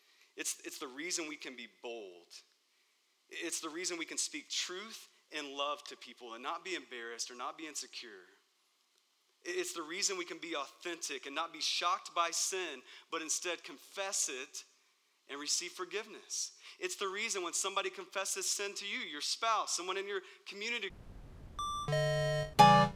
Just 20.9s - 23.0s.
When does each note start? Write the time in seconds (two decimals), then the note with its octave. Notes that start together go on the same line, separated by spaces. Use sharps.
21.59 D6
21.88 D3 D#5
22.59 C#3 E3 G3 D5 G#5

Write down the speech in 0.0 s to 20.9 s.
It's, it's the reason we can be bold. It's the reason we can speak truth and love to people and not be embarrassed or not be insecure. It's the reason we can be authentic and not be shocked by sin, but instead confess it and receive forgiveness. It's the reason when somebody confesses sin to you, your spouse, someone in your community